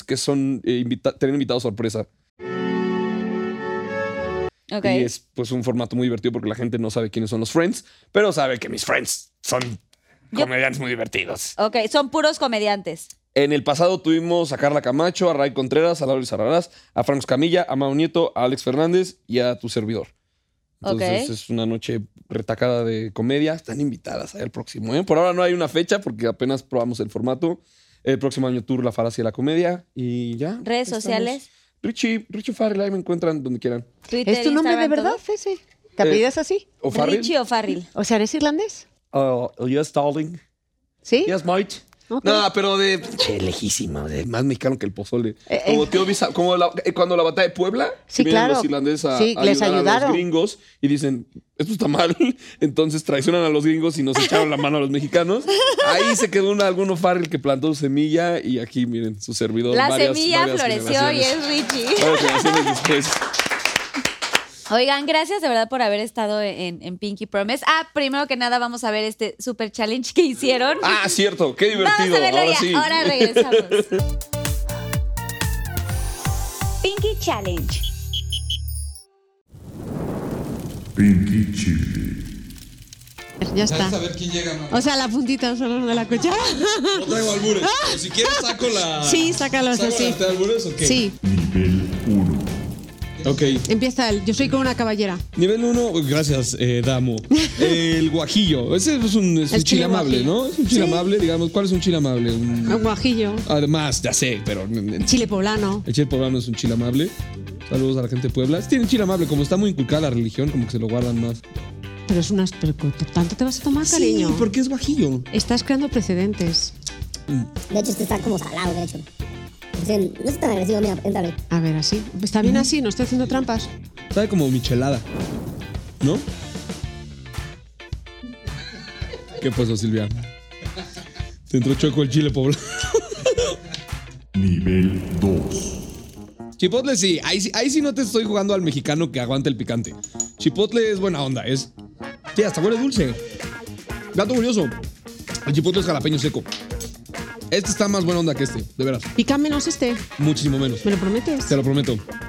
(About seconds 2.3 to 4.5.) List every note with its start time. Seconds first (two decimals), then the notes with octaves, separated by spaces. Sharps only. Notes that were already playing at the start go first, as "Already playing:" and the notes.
2.41 C3 F#3 A3 C4 F#4 A4
3.00 C#3 F#3 A3 C4
3.29 F#4 A4
3.58 G#2 F#3 A3 C#4 F#4 A4
3.88 A4 C#5
4.16 D#2 D#3 F#3 F#4 A4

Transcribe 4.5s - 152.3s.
Ok. Y es pues un formato muy divertido porque la gente no sabe quiénes son los friends, pero sabe que mis friends son Yo- comediantes muy divertidos. Ok, son puros comediantes. En el pasado tuvimos a Carla Camacho, a Ray Contreras, a Laura Sarrarás, a Franco Camilla, a Mau Nieto, a Alex Fernández y a tu servidor. Entonces Ok. es una noche retacada de comedia. Están invitadas al próximo. ¿eh? Por ahora no hay una fecha porque apenas probamos el formato. El próximo año tour La Falacia de la Comedia y ya. Redes estamos. sociales. Richie, Richie Farrell, ahí me encuentran donde quieran. Twitter, ¿Es tu nombre de Instagram, verdad, ese? ¿Te apellidas así? ¿O Farrell? Richie o Farrell. O sea, ¿eres irlandés? Oh, yes, darling. ¿Sí? Yes, mate. Ok. No, pero de che, lejísima, de más mexicano que el pozole. Eh, como eh. tío Visa- como la- eh, cuando la batalla de Puebla, Sí, claro. los irlandeses a, Sí, a les ayudar a ayudaron. los gringos y dicen, esto está mal, entonces traicionan a los gringos y nos echaron la mano a los mexicanos. Ahí se quedó un, alguno Farrell que plantó semilla y aquí miren, su servidor. La varias- semilla varias floreció y es Richie. Varias generaciones después. Oigan, gracias de verdad por haber estado en, en Pinky Promise. Ah, primero que nada vamos a ver este super challenge que hicieron. Ah, cierto, qué divertido. Vamos a verlo Ahora ya. sí. Ahora regresamos. Pinky Challenge. Pinky Chili. Ya está. a ver quién llega más. O sea, la puntita solo de la cuchara. No traigo albures. pero si quieres saco la. Sí, sácalos ¿Saco así. de albures o qué? Sí, Nivel 1. Ok. empieza él. Yo soy con una caballera. Nivel 1, gracias, eh, Damo. El guajillo. Ese es un, es un El chile chile amable, guajillo. ¿no? Es un chile Sí. amable, digamos. ¿Cuál es un chile amable? Un- Un guajillo. Además, ya sé, pero. El Chile poblano. chile poblano es un chile amable. Saludos a la gente de Puebla. Tienen chile amable, como está muy inculcada la religión, como que se lo guardan más. Pero es unas. Pero ¿tanto te vas a tomar, cariño? Sí, porque es guajillo. Estás creando precedentes. De hecho, este está como salado, de hecho. No es tan agresivo, mira, entrale. A ver, así. Está bien así, no estoy haciendo trampas. Sabe como michelada. ¿No? ¿Qué pasó, Silvia? Te entró chueco el chile poblano. Nivel 2. Chipotle sí. Ahí, sí, ahí sí no te estoy jugando al mexicano que aguanta el picante. Chipotle es buena onda, es. Sí, hasta huele dulce. Gato curioso. El chipotle es jalapeño seco. Este está más buena onda que este, de veras. Pica menos este. Muchísimo menos. ¿Me lo prometes? Te lo prometo.